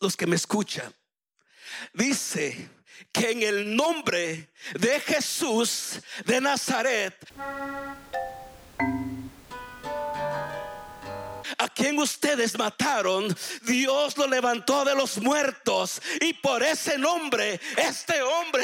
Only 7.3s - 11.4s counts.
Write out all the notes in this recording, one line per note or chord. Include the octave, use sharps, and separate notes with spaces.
C#4
C5 F5 G5 A6
E2 A2 C4 C#4
B3 B4
B3 D4 A4
D3 G3 A#3 D4
B3 D#4 G#4
B3 D5
G2 G#3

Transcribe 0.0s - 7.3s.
los que me escuchan. Dice que en el nombre de Jesús de Nazaret,